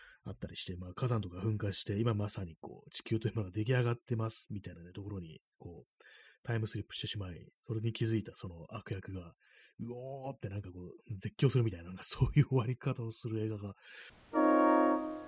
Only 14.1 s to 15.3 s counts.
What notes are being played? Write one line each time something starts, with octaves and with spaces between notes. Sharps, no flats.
C4 D#4 F4 A#4 C#5